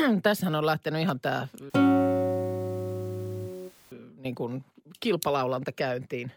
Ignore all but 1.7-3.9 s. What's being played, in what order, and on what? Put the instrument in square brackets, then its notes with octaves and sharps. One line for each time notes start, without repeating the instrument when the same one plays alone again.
[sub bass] G#2 [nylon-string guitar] F#3 C#4